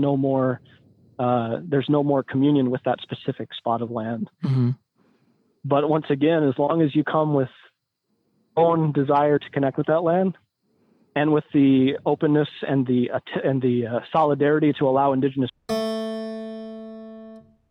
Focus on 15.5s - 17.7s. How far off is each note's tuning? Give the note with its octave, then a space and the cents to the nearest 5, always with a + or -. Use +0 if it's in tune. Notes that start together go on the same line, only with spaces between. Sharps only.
A3 +10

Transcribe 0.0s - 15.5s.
no more uh, there's no more communion with that specific spot of land. Mm-hmm. But once again, as long as you come with own desire to connect with that land and with the openness and the and the uh, solidarity to allow indigenous